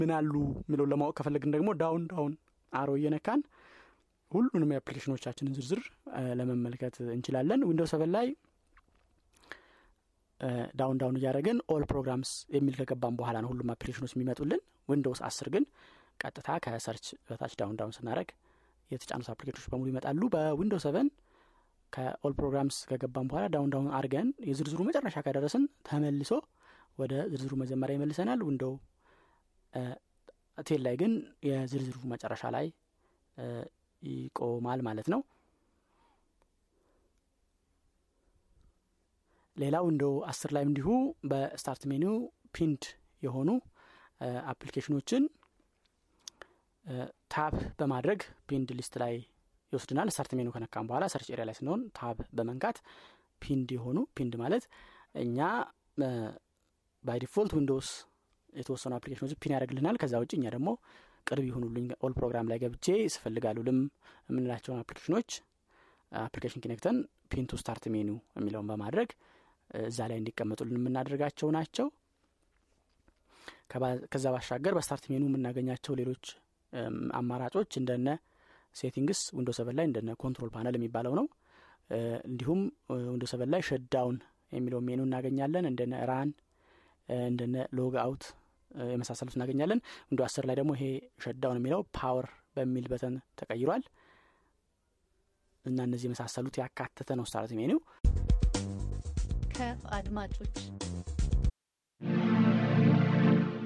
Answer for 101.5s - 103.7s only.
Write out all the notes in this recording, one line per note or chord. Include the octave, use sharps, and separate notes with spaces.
A#2 D3 F3 A3